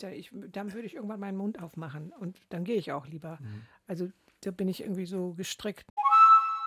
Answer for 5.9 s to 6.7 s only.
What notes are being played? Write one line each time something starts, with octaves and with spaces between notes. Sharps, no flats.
G#5
C#6
E6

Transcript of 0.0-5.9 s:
Da ich, dann würde ich irgendwann meinen Mund aufmachen und dann gehe ich auch lieber. Mhm. Also da bin ich irgendwie so gestrickt.